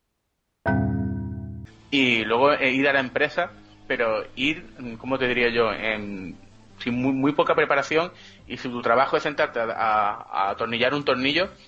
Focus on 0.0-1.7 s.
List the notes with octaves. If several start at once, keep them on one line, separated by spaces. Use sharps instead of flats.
E2 G2 A#2 D3 G3 C4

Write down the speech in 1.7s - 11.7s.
y luego eh, ir a la empresa, pero ir, ¿cómo te diría yo?, en, sin muy, muy poca preparación y si tu trabajo es sentarte a, a atornillar un tornillo,